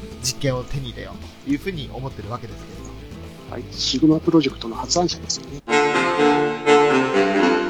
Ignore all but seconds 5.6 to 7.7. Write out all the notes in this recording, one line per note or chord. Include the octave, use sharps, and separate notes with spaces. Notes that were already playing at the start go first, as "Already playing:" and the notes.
A#2 D3
C3 F3
A#2 D3
A#2 D3
C3
G2
G2
F2